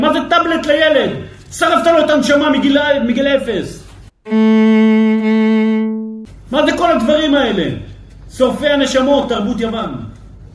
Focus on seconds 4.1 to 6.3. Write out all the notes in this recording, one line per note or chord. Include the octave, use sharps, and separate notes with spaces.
A3
A3